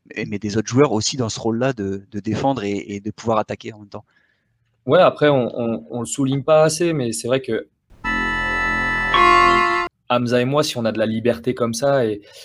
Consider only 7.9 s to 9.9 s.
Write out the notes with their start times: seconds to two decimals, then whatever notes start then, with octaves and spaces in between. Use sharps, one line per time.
8.04 F1 A5 B5 E6
9.14 F4 C#6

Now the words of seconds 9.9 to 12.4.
Hamza et moi, si on a de la liberté comme ça et,